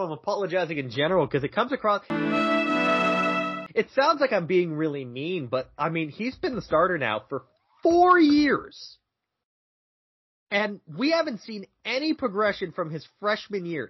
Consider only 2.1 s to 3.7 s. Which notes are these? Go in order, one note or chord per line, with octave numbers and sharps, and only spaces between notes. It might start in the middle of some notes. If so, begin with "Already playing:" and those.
Already playing: E3 A3 D4
E5
D3 F#3 B3 D4 E5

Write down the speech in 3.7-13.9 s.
It sounds like I'm being really mean, but I mean he's been the starter now for four years. And we haven't seen any progression from his freshman year.